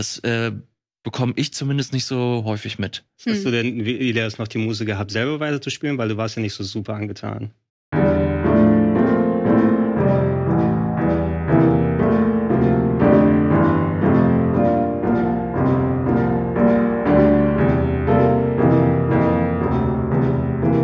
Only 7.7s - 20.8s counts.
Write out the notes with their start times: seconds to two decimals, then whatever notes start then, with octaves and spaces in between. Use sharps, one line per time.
7.92 E2 D3 G3
8.43 A2 F3 A3 D4
8.95 A#2 F3 A3 C4
9.45 A#1 A#2 A3 C4 E4
9.96 F2 C3 G3
10.46 A1 A2 E3
10.97 E2 E3 G3
11.48 E2 C3 E3 A#3 E4
11.99 A#1 A#2 A3
12.50 D2 C3 F3 A#3
13.00 F2 D3 A3 D4 G4
13.50 G1 G2 E3
14.01 F2 C3 F3 A3
14.53 A#2 G3 D4 F4
15.02 C2 A#2 F3 A#3
15.53 G1 F2 C3
16.04 C2 A#2 F3
16.56 A#1 A#2 G3
17.05 D2 D3 G3 D4 G4
17.56 E2 C3 G3
18.07 C3 G3 A#3 F4 A4
18.58 F2 C3 E3 A#3
19.09 F2 E3 A#3 F4
19.60 E1 D2 C3
20.10 F1 E2 C3
20.61 C3 E3 A#3